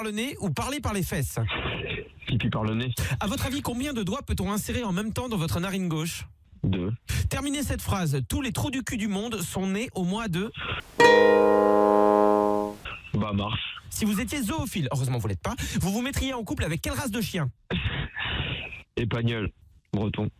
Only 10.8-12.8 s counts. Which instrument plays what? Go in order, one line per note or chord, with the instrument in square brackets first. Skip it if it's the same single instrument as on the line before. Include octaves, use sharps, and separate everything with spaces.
[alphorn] G#2 [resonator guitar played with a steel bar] A#4 B4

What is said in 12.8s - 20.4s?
Bah mars. Si vous étiez zoophile, heureusement vous l'êtes pas, vous vous mettriez en couple avec quelle race de chien? Épagnol. Breton.